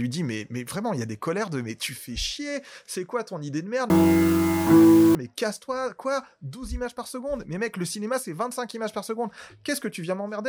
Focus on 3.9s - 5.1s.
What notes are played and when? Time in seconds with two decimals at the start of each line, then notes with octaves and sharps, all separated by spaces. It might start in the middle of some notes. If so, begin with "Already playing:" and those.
Already playing: F#2 E3
4.66 A2 E3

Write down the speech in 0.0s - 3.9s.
lui dit mais mais vraiment, il y a des colères de mais tu fais chier, c'est quoi ton idée de merde,